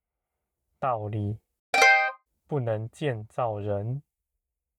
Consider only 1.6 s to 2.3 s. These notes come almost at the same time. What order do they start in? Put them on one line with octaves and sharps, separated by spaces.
G5 D#5 C5